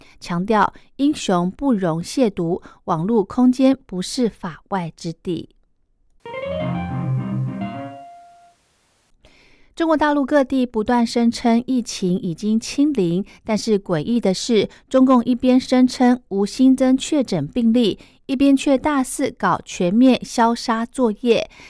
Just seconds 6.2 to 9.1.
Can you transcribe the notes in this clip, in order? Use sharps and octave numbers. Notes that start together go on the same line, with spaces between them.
A#4
C5
F2 C#5
D#5
C3 F3 C4 D#4 F5
F2 G5
C3 F3 C4 D#4
C3
G3 C4 D#4
C3
G3 C4 D#4
A#2 F5
C#4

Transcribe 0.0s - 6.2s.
强调英雄不容亵渎，网络空间不是法外之地。